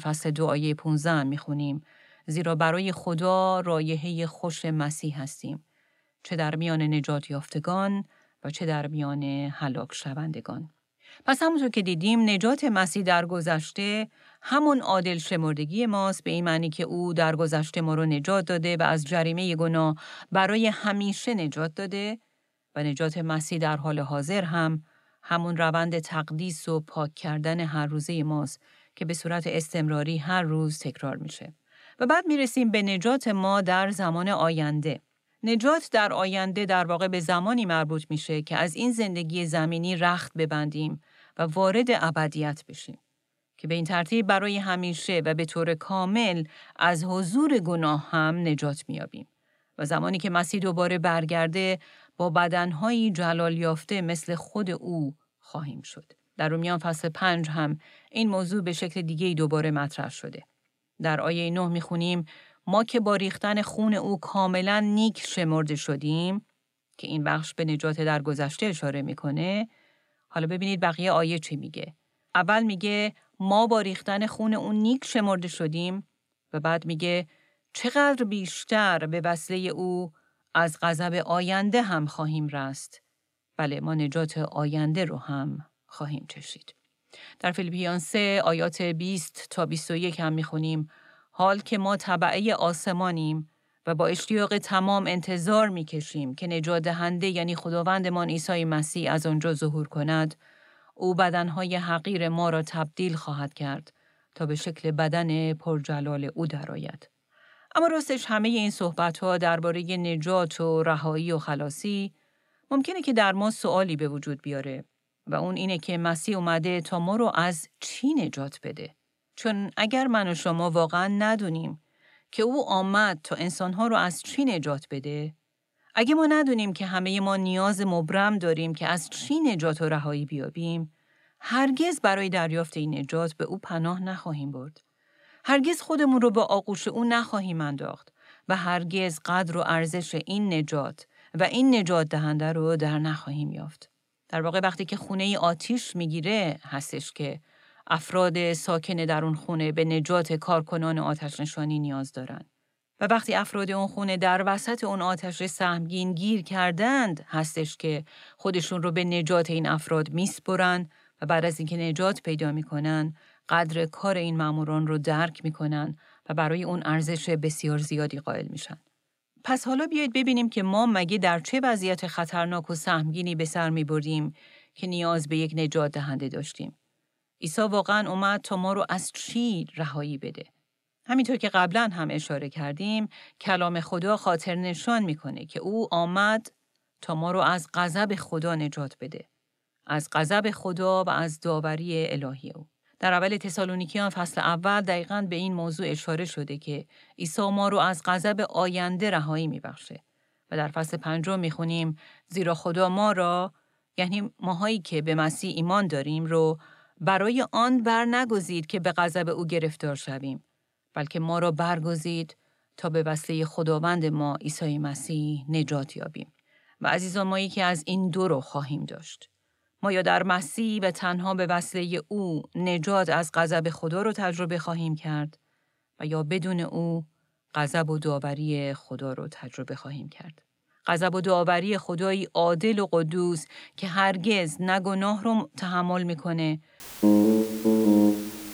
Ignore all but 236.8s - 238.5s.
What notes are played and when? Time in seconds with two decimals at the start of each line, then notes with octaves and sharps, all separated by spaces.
237.03 G#2
237.24 A2
237.64 A2
237.85 G#2